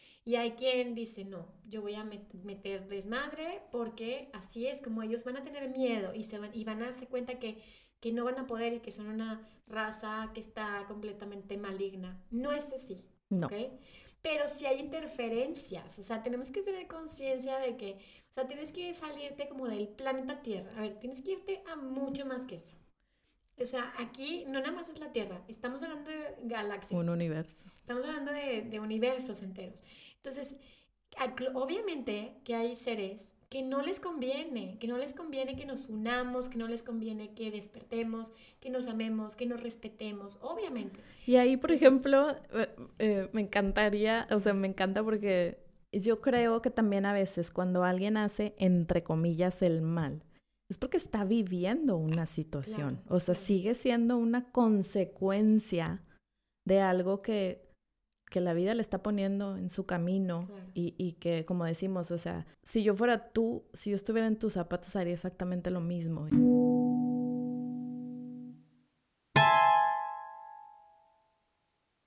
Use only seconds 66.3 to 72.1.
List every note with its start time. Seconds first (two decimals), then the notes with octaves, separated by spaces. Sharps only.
66.32 D#3 B3 D4
69.36 E5 G#5 A5 C6